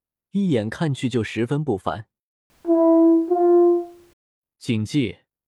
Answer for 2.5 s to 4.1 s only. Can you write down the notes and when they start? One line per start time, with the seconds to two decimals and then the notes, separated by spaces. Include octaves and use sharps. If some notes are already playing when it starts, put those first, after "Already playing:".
2.68 E4
3.29 F4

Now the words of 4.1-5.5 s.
谨记，